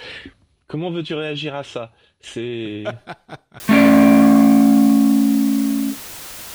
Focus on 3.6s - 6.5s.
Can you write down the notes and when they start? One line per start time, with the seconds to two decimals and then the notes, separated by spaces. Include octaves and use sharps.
3.69 A3 C#4 D5